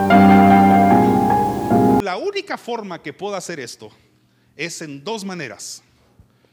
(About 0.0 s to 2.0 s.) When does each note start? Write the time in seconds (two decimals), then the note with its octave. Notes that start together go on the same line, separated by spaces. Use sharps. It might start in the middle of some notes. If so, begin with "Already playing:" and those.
Already playing: G2 G3 G5
0.10 G2 G3 C4 F5
0.30 G5
0.50 G5
0.71 G5
0.90 C2 A#2 G#3 C4 G#5
1.30 G#5
1.71 C2 A#2 G#3 C4 F5